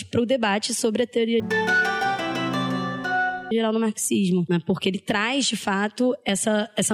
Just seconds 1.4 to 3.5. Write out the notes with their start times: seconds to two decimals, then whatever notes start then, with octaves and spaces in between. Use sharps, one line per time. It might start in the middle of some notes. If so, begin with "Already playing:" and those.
Already playing: A2 F#3 A3
1.50 A4 A5
1.67 F#4 F#5
1.85 G4 G5
2.01 C3 F#3 C4 G4 G5
2.19 E4 E5
2.35 E4 E5
2.53 D5
2.70 D5
3.04 F#4 F#5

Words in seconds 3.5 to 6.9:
geral do marxismo, né? porque ele traz, de fato, essa, essa